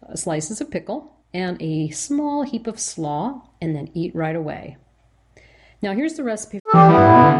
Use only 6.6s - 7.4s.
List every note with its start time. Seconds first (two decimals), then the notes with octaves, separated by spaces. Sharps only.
6.68 A4
6.73 E3 D4 G4
6.88 G3 B3 E4
6.97 G2
7.06 A2
7.15 B2
7.23 D3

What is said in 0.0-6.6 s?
uh, slices of pickle and a small heap of slaw, and then eat right away. Now, here's the recipe